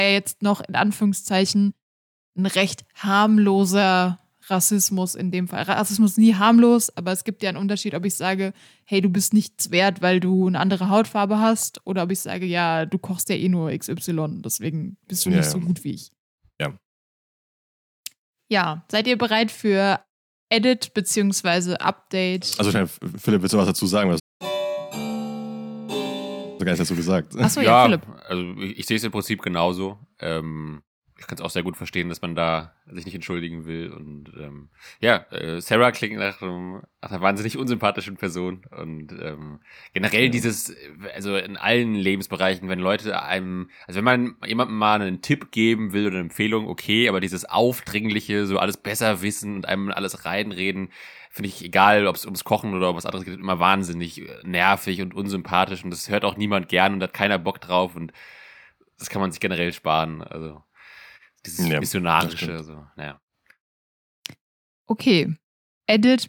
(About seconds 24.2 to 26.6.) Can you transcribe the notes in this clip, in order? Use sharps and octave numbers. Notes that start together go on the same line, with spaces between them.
C#4 F#4 D5 B5
D2 D#4 G5 D#6
G3 G#3 C4 D4 D#4 G4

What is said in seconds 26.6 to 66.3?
doch gar nicht dazu gesagt. Achso, ja, Philipp. also ich, ich sehe es im Prinzip genauso. Ähm, ich kann es auch sehr gut verstehen, dass man da sich nicht entschuldigen will. Und ähm, ja, äh, Sarah klingt nach, ähm, nach einer wahnsinnig unsympathischen Person. Und ähm, generell Ja. dieses, also in allen Lebensbereichen, wenn Leute einem, also wenn man jemandem mal einen Tipp geben will oder eine Empfehlung, okay, aber dieses Aufdringliche, so alles besser wissen und einem alles reinreden, finde ich, egal ob es ums Kochen oder um was anderes geht, immer wahnsinnig äh, nervig und unsympathisch. Und das hört auch niemand gern und hat keiner Bock drauf. Und das kann man sich generell sparen. Also dieses Ja, missionarische, so, naja. Okay. Edit